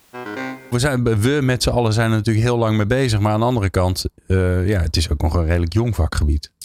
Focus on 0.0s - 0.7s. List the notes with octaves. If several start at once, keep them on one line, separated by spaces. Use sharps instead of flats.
B2
G#2
C3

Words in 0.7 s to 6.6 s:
We, zijn, we met z'n allen zijn er natuurlijk heel lang mee bezig. Maar aan de andere kant, eh, ja, het is ook nog een redelijk jong vakgebied.